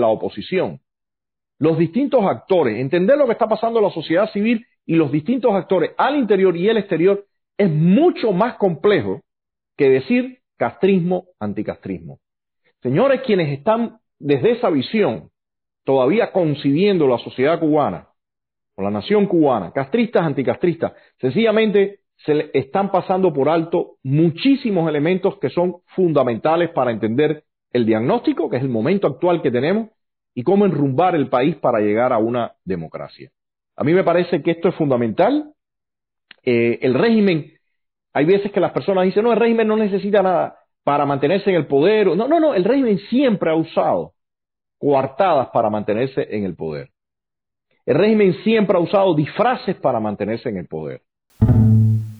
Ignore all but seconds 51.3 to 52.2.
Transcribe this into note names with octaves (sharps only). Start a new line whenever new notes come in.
A2
B2
A2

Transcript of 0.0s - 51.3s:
la oposición, los distintos actores, entender lo que está pasando en la sociedad civil y los distintos actores al interior y el exterior, es mucho más complejo que decir castrismo, anticastrismo. Señores, quienes están desde esa visión todavía concibiendo la sociedad cubana, la nación cubana, castristas, anticastristas, sencillamente se le están pasando por alto muchísimos elementos que son fundamentales para entender el diagnóstico, que es el momento actual que tenemos, y cómo enrumbar el país para llegar a una democracia. A mí me parece que esto es fundamental. Eh, el régimen, hay veces que las personas dicen, no, el régimen no necesita nada para mantenerse en el poder. No, no, no, el régimen siempre ha usado coartadas para mantenerse en el poder. El régimen siempre ha usado disfraces para mantenerse en el poder.